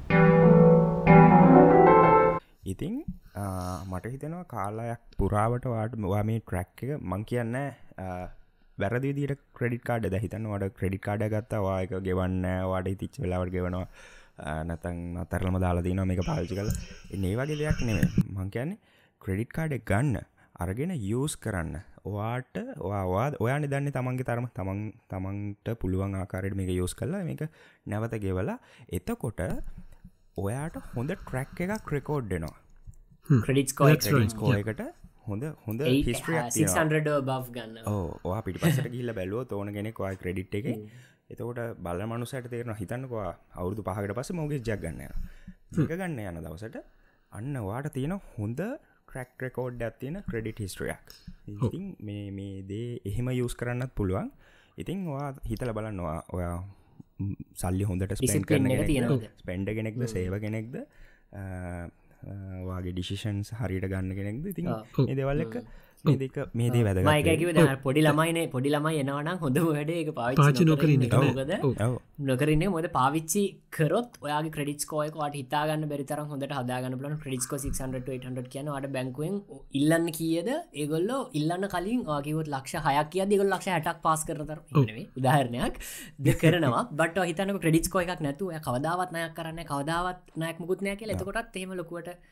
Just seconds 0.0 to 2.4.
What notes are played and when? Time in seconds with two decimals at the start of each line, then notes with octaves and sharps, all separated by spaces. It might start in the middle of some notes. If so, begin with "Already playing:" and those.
0.10 E3 G3
0.26 G3
0.42 F#3 A3
1.06 E3 G3 B3
1.31 F#3
1.42 C4 E4
1.55 D4 F#4
1.70 E4 G4
1.86 A4 C5
2.03 A4 C5